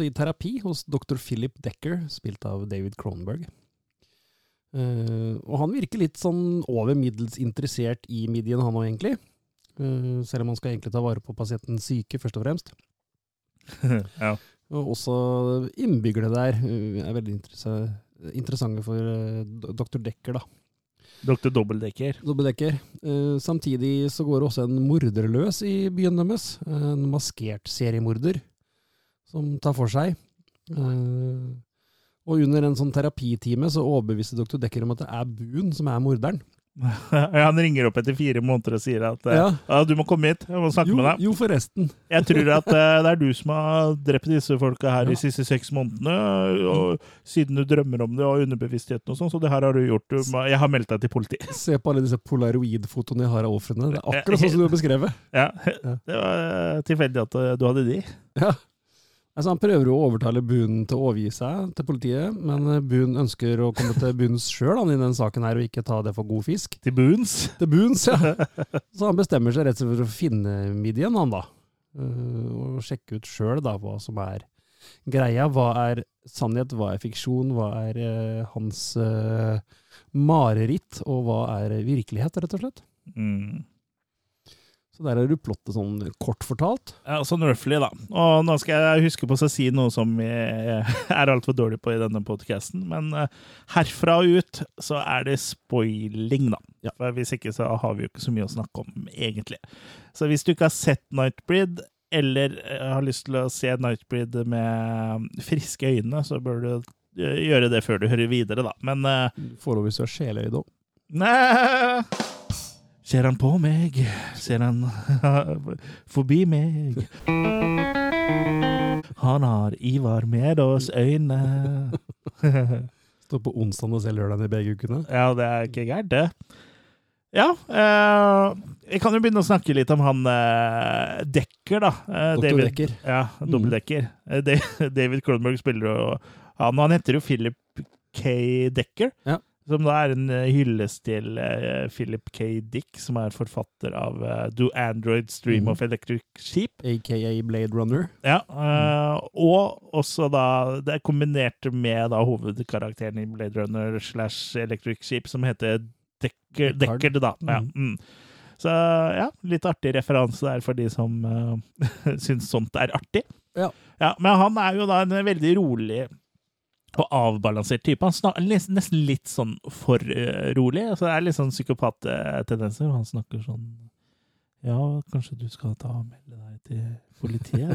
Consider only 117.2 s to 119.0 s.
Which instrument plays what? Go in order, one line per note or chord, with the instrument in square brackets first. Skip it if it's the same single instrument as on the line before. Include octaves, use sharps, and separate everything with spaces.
[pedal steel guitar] E3
A3
E3
C#4
C#4
E4
D#3
D#3
C4
D#3